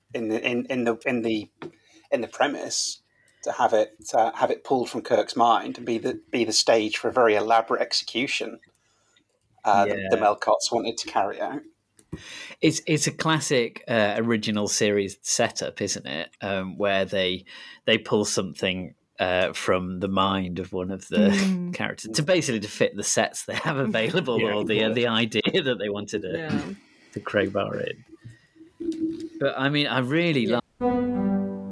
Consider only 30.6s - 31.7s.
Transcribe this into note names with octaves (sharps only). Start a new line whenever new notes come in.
G2 B3
G3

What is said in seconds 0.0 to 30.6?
in the in, in the in the in the premise to have it to have it pulled from Kirk's mind and be the be the stage for a very elaborate execution uh, that the Yeah. Melkots wanted to carry out. it's it's a classic uh, original series setup, isn't it? Um, where they they pull something uh, from the mind of one of the hmm. characters to basically to fit the sets they have available Yeah, or the uh, yeah. the idea that they wanted to yeah. to crowbar in. But I mean, I really Yeah.